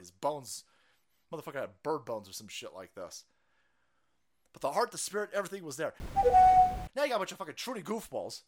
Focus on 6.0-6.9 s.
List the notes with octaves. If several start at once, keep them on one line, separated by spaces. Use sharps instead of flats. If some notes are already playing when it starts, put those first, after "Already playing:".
G5
B4
F#5